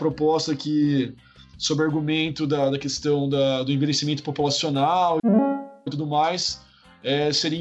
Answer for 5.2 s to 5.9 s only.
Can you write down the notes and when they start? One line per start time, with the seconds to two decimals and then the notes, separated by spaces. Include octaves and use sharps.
5.23 A#3
5.28 G3
5.33 A3
5.39 C#4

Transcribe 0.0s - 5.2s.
proposta que sob argumento da, da questão da, do envelhecimento populacional